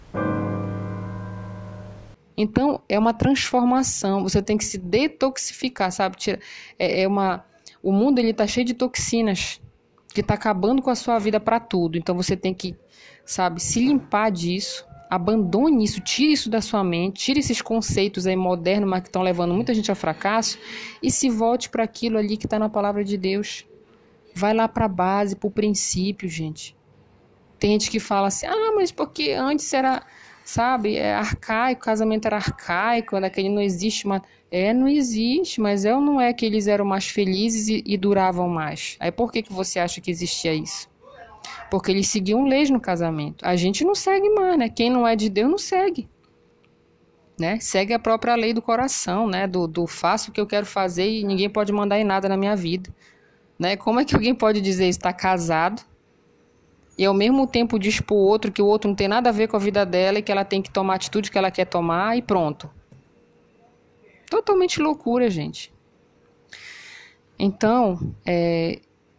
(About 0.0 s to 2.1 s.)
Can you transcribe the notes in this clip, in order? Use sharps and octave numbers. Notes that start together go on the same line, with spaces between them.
F#1 G#2 B4 C5 D6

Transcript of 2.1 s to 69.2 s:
Então, é uma transformação. Você tem que se detoxificar, sabe? É, é uma... O mundo ele está cheio de toxinas que está acabando com a sua vida para tudo. Então, você tem que, sabe, se limpar disso abandone isso, tire isso da sua mente, tire esses conceitos aí modernos, mas que estão levando muita gente ao fracasso, e se volte para aquilo ali que está na palavra de Deus. Vai lá para a base, para o princípio, gente. Tem gente que fala assim, ah, mas porque antes era, sabe, é arcaico, casamento era arcaico, daquele não existe mais. É, não existe, mas é ou não é que eles eram mais felizes e, e duravam mais? Aí por que, que você acha que existia isso? Porque eles seguiam leis no casamento. A gente não segue mais, né? Quem não é de Deus não segue. Né? Segue a própria lei do coração, né? Do, do faço o que eu quero fazer e ninguém pode mandar em nada na minha vida. Né? Como é que alguém pode dizer está casado e ao mesmo tempo diz para o outro que o outro não tem nada a ver com a vida dela e que ela tem que tomar a atitude que ela quer tomar e pronto. Totalmente loucura, gente. Então, é,